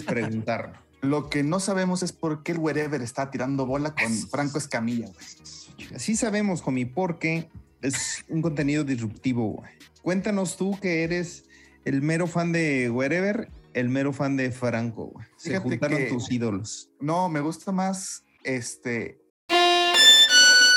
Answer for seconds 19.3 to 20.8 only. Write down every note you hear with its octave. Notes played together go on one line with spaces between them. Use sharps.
F4
A6
F#6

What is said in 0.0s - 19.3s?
preguntarlo. Lo que no sabemos es por qué el wherever está tirando bola con Franco Escamilla, güey. Sí sabemos, homie, porque es un contenido disruptivo. güey. Cuéntanos tú que eres el mero fan de Wherever el mero fan de Franco, güey. Se juntaron que- tus ídolos. No, me gusta más este